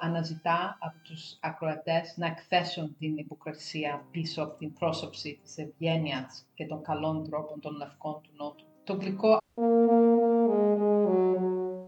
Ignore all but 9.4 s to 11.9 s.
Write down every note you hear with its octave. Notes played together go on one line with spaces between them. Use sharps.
A#3
A#3
A#3
G#3
G#3
F#3
F#3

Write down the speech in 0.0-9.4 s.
αναζητά από τους ακροατές να εκθέσουν την υποκρισία πίσω από την πρόσωψη της ευγένειας και των καλών τρόπων των λευκών του Νότου. Το γλυκό